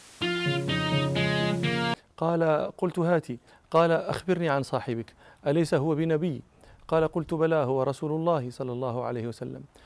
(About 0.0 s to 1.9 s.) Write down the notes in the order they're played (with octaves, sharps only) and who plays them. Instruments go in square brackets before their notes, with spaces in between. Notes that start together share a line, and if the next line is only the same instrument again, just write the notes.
[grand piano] F3 [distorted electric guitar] F4
[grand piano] C#3
[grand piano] F2 [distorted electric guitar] D#4
[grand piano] C#3
[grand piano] F2 [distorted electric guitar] G#3
[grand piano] F3
[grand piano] C#3 [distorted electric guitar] A#3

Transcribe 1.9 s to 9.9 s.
قال قلت هاتي. قال أخبرني عن صاحبك أليس هو بنبي؟ قال قلت بلى هو رسول الله صلى الله عليه وسلم.